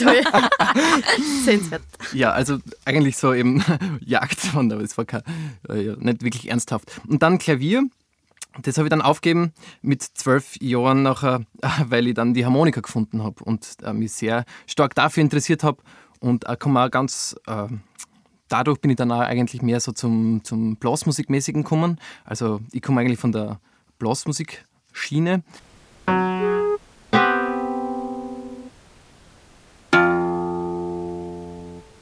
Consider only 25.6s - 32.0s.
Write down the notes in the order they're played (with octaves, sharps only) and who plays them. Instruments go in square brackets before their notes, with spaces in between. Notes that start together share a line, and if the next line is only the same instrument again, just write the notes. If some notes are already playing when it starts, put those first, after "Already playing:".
[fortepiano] F#3
[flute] G#4
[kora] B3 C4 G4 B4
[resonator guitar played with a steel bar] F2 [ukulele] F4